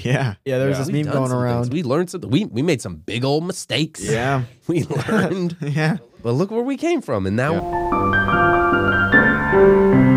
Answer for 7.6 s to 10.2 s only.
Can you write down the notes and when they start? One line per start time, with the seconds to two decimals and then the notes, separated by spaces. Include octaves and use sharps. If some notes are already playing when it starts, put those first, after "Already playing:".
Already playing: F3
7.73 A5
7.92 G2 D6
8.13 G6
8.28 D6
8.32 F3 F6
8.53 D6
8.72 G2 F6
8.88 F6
8.92 G6
9.12 D2 A6
9.52 G3
9.92 C3